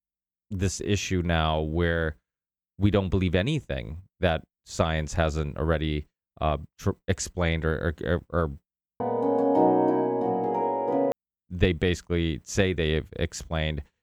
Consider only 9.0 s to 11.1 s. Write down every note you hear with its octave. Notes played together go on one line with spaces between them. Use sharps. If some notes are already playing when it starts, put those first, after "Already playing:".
Already playing: A#2 G#3 B3
C#4
C#4
B2 F#3 A#3 D#4
E4
A#2 F#3 B3 F#4
G#4
A#4
C#3 E3 B3 B4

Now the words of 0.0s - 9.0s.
this issue now where we don't believe anything that science hasn't already uh, tr- explained or, or, or,